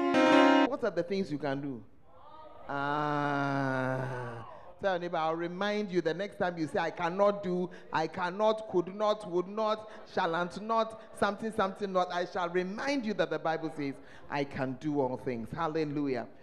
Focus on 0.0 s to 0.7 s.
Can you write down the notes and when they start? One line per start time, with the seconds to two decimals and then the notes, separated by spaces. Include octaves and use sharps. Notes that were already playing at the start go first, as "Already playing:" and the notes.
Already playing: C#4 F4
0.14 C4 D#4
0.26 D#4
0.32 C#4 F4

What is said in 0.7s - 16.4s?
what are the things you can do? Ah. Tell neighbor, I'll remind you the next time you say, I cannot do, I cannot, could not, would not, shalln't not, something, something not. I shall remind you that the Bible says, I can do all things. Hallelujah.